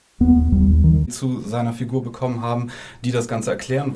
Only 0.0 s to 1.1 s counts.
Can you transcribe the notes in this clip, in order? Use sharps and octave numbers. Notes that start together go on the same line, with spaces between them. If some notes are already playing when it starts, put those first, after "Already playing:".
D#2 B3
D#2 G3
D#3